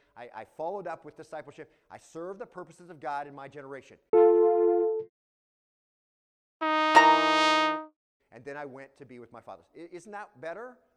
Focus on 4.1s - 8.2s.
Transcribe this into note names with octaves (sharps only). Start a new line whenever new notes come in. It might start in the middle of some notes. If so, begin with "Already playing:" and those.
F4 A4
D#4
E3 A#4 A#5